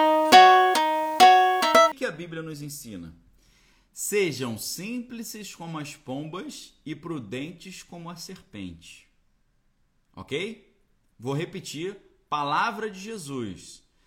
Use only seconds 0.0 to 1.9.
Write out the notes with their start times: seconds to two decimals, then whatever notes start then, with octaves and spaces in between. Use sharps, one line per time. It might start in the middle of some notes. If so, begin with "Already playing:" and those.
Already playing: D#4 D#5
0.32 F#4 C#5
0.75 D#4
1.20 F#4 C#5
1.62 D#4 E5
1.75 E5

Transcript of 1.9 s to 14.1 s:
que a Bíblia nos ensina? Sejam simples como as pombas e prudentes como a serpente. Ok? Vou repetir: palavra de Jesus.